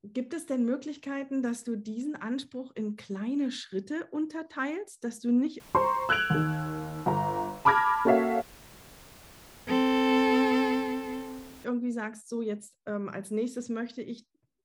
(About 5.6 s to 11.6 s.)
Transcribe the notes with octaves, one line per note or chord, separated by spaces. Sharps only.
C5 A#5 C6 C#6
E6 F#6 G#6 D7 F7 F#7
D#2 D#3
G1 A#5
A5 B5 D6 F6 G#6 A#6
A#3 C#4 F#4 A4 E5 F5
C4 A4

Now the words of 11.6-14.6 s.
irgendwie sagst, so jetzt ähm, als nächstes möchte ich